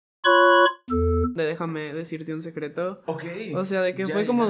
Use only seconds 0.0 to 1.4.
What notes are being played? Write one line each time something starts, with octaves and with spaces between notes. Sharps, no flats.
F4 C#5 B5 C#6 F#6
E2 A4